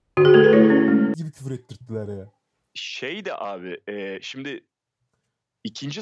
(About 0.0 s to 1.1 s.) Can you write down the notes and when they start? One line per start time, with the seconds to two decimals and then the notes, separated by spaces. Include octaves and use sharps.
0.17 D3 F#4
0.25 G#4
0.34 A3 A4
0.44 B4
0.53 E4 C#5
0.70 C#4
0.88 G#3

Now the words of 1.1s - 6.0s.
gibi küfür ettirttiler ya. Şey de abi e, şimdi ikinci